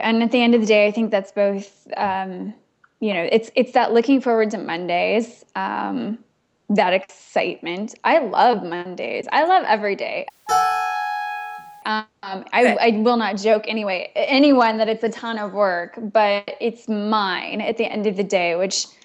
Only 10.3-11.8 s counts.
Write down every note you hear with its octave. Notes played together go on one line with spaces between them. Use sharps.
A4 F#5 G#5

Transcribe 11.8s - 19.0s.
Um, I I will not joke anyway anyone that it's a ton of work, but it's mine at the end of the day, which